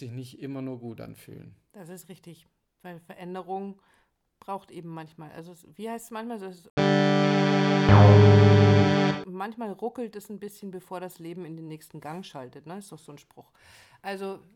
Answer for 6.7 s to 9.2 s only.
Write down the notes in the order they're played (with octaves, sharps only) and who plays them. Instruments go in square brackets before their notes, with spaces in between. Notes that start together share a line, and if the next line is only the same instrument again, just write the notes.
[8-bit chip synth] D3 G3
[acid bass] G#2